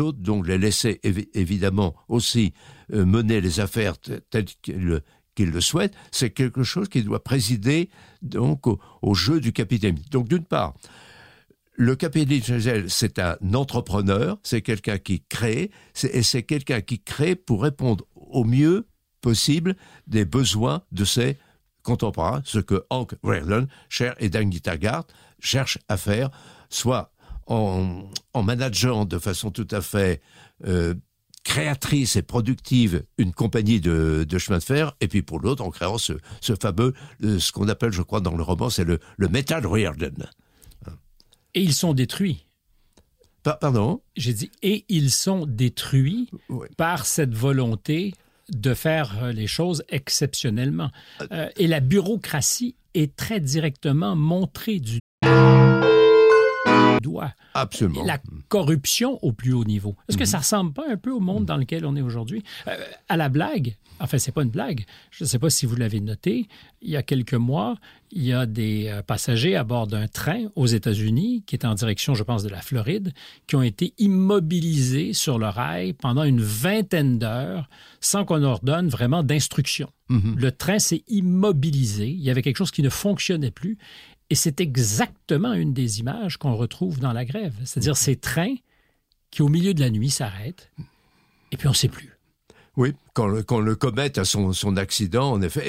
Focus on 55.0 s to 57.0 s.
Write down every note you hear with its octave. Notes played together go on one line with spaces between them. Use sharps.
C2 E4 A#4
A4 C5
C6 F#6
B2 G#3 B3 D#4 B4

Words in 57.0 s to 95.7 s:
doigt. Absolument. La corruption au plus haut niveau. Est-ce mm -hmm. que ça ressemble pas un peu au monde dans lequel on est aujourd'hui? Euh, à la blague, enfin, c'est pas une blague. Je ne sais pas si vous l'avez noté. Il y a quelques mois, il y a des euh, passagers à bord d'un train aux États-Unis qui est en direction, je pense, de la Floride, qui ont été immobilisés sur le rail pendant une vingtaine d'heures sans qu'on leur donne vraiment d'instructions. Mm -hmm. Le train s'est immobilisé. Il y avait quelque chose qui ne fonctionnait plus. Et c'est exactement une des images qu'on retrouve dans la grève. C'est-à-dire ces trains qui, au milieu de la nuit, s'arrêtent et puis on ne sait plus. Oui, quand le, quand le comète a son, son accident, en effet,